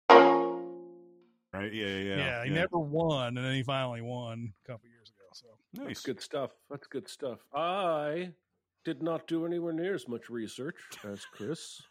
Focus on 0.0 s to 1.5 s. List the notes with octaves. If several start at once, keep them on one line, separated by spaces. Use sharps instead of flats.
F3 A#3 C#4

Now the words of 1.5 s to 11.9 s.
right? Yeah, yeah, Yeah, he never won, and then he finally won a couple years ago. So That's good stuff. That's good stuff. I did not do anywhere near as much research as Chris.